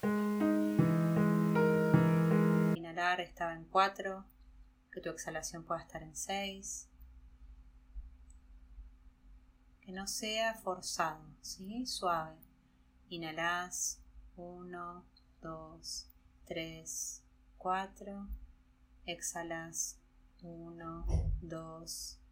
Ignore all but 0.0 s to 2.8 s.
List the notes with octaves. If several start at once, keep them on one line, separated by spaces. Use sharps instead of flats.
G#3
D#4
E3
G#3
A#4
E3
G#3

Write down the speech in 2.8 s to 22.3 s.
inhalar estaba en 4, que tu exhalación pueda estar en 6. Que no sea forzado, ¿sí? Suave. Inhalas 1, 2, 3, 4. Exhalas 1, 2,